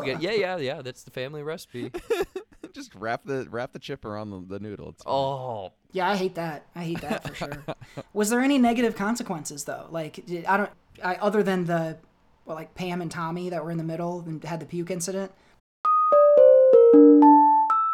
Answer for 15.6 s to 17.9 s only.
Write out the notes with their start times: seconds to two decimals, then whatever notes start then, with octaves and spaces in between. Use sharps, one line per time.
15.85 D#6
16.12 D5
16.37 C5
16.73 A#4
16.93 D4
17.22 A5
17.70 E6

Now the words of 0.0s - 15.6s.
spaghetti? Yeah, yeah, yeah. That's the family recipe. Just wrap the wrap the chip around the, the noodle. It's. Oh, Yeah, I hate that. I hate that for sure. Was there any negative consequences though? Like, did, I don't. I, other than the, well, like Pam and Tommy that were in the middle and had the puke incident.